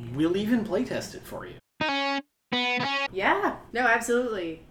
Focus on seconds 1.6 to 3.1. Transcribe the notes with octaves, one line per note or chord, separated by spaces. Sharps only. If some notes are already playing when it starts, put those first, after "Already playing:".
D#4
C#4
B3
B3
C#4